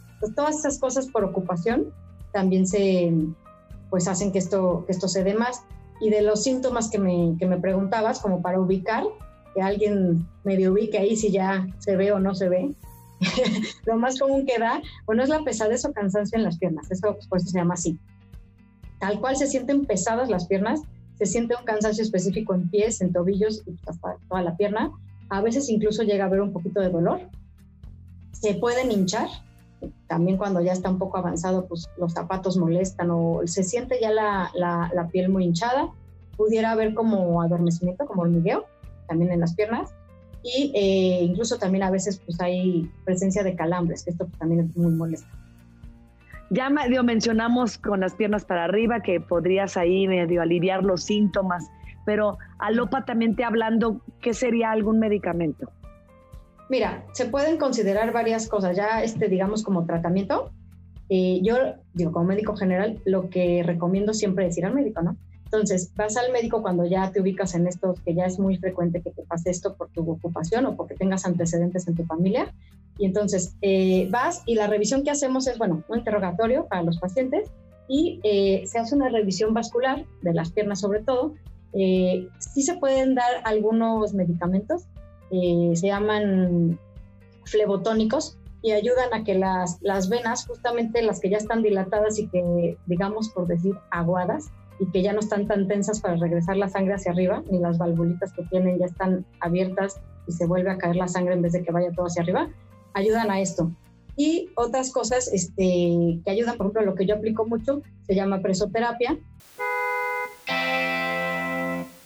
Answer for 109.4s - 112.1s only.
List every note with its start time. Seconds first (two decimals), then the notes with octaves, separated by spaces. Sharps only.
109.59 G#4 B4
110.49 F2 C4 E5